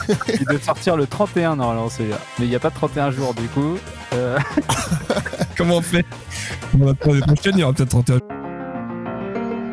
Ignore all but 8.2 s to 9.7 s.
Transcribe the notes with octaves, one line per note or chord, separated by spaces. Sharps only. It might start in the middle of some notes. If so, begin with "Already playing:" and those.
Already playing: G#3
C#2
F3
C4
A#2
F3
C2
G3
A#3
A#3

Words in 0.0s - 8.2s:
Il devait sortir le 31 normalement celui-là. Mais il n'y a pas de 31 jours du coup. Euh, Comment on fait? Bon, L'année prochaine, il y aura peut-être 31